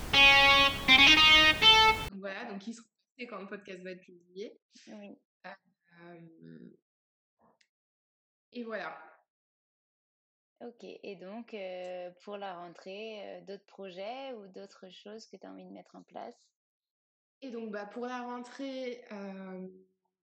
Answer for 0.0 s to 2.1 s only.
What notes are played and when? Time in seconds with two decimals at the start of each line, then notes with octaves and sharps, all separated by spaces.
0.14 C#4
0.89 C4
0.98 C#4
1.07 D#4
1.17 D#4
1.63 A4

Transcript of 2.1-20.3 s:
Donc voilà, donc ils seront postés quand le podcast va être publié. Oui. Euh, et voilà. Ok, et donc euh, pour la rentrée, euh, d'autres projets ou d'autres choses que tu as envie de mettre en place? Et donc bah, pour la rentrée, euh,